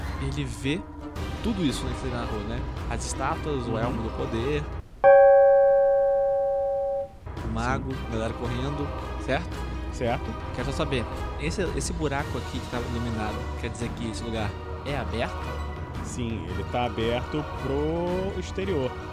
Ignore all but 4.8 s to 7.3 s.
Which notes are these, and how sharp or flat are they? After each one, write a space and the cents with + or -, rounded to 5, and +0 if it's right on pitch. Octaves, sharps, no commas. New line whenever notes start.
C#5 +0 G5 +0